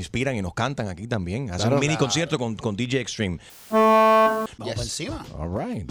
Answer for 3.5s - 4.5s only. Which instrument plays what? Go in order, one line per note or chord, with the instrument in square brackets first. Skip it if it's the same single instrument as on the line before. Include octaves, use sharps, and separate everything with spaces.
[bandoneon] A3